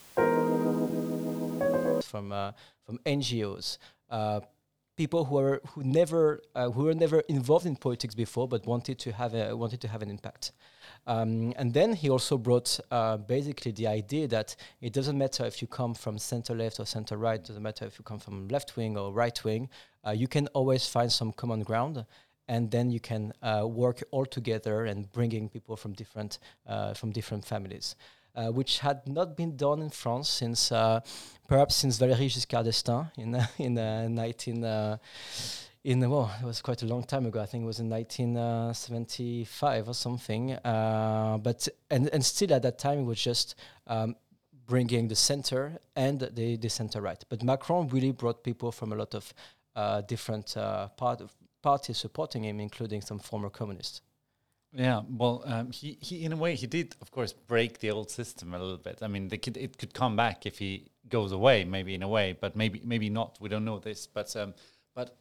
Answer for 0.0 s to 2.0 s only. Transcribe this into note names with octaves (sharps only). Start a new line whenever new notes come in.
E3 G#3 B3 D#4 A#4 C5
E3 G#3 B3 D#4
E3 G#3 B3 D#4 C#5
C5
B4 C#5